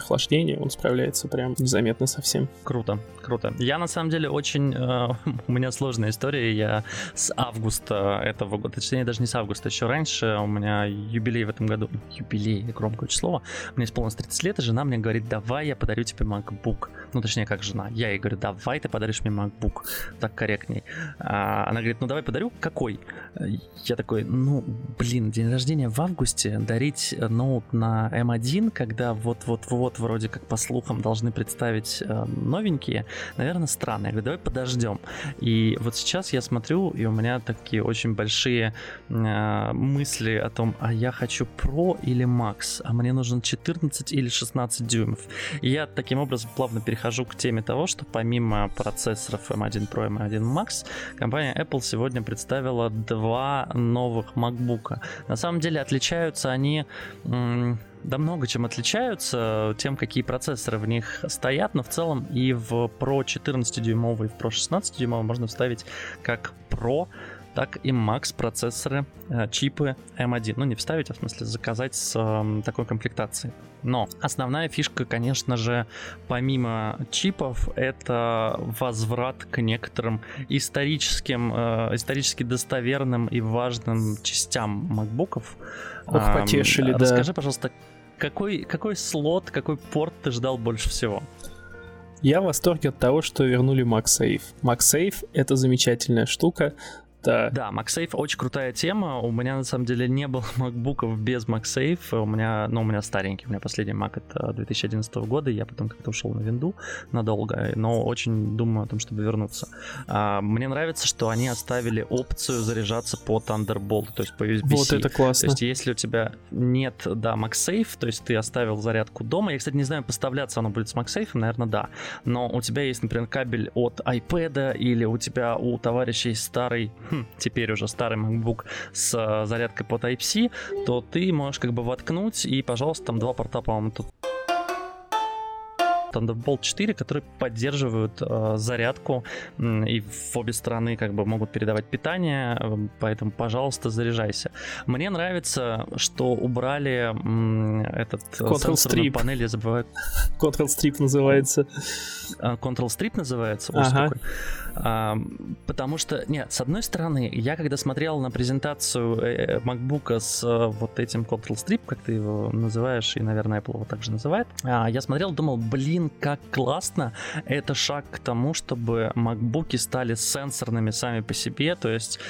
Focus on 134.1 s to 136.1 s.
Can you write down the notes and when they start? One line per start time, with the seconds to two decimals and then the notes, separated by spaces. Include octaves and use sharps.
134.23 C5
134.48 F4
134.69 F#4
135.12 A4
135.79 F4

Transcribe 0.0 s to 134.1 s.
охлаждение, он справляется прям незаметно совсем. Круто, круто. Я на самом деле очень... Э, у меня сложная история, я с августа этого года, точнее даже не с августа, еще раньше, у меня юбилей в этом году, юбилей, громкое число, мне исполнилось 30 лет, и жена мне говорит, давай я подарю тебе MacBook. Ну, точнее, как жена. Я ей говорю, давай ты подаришь мне MacBook так корректней. А она говорит, ну давай подарю, какой? Я такой, ну, блин, день рождения в августе, дарить ноут на M1, когда вот-вот-вот вроде как по слухам должны представить э, новенькие, наверное, странно. Я говорю, давай подождем. И вот сейчас я смотрю, и у меня такие очень большие э, мысли о том, а я хочу Pro или Max, а мне нужен 14 или 16 дюймов. И я таким образом плавно перехожу к теме того, что помимо процессоров M1 Pro и M1 Max, компания Apple сегодня представила два новых MacBook. На самом деле отличаются они да много чем отличаются тем, какие процессоры в них стоят, но в целом и в Pro 14-дюймовый, и в Pro 16-дюймовый можно вставить как Pro так и Max процессоры, э, чипы M1. Ну, не вставить, а в смысле заказать с э, такой комплектацией. Но основная фишка, конечно же, помимо чипов, это возврат к некоторым историческим, э, исторически достоверным и важным частям макбуков. Ох, потешили, э, да. Расскажи, пожалуйста, какой, какой слот, какой порт ты ждал больше всего? Я в восторге от того, что вернули MagSafe. MagSafe— это замечательная штука, да. Да, MagSafe очень крутая тема. У меня на самом деле не было макбуков без MagSafe. У меня, ну, у меня старенький. У меня последний Mac это 2011 года. Я потом как-то ушел на винду надолго, но очень думаю о том, чтобы вернуться. А, мне нравится, что они оставили опцию заряжаться по Thunderbolt, то есть по USB-C. Вот это классно. То есть если у тебя нет, да, MagSafe, то есть ты оставил зарядку дома. Я, кстати, не знаю, поставляться оно будет с MagSafe, наверное, да. Но у тебя есть, например, кабель от iPad или у тебя у товарища есть старый теперь уже старый MacBook с э, зарядкой по Type-C, то ты можешь как бы воткнуть и, пожалуйста, там два порта, по-моему, тут